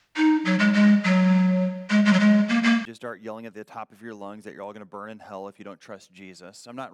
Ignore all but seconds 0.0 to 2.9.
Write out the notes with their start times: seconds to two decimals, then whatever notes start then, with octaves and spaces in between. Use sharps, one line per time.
0.16 D#4
0.45 F#3
0.59 G#3
0.74 G#3
1.04 F#3
1.90 G#3
2.05 G#3
2.13 F#3
2.20 G#3
2.49 A#3
2.63 A#3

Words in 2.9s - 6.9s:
just start yelling at the top of your lungs that you're all going to burn in hell if you don't trust Jesus. I'm not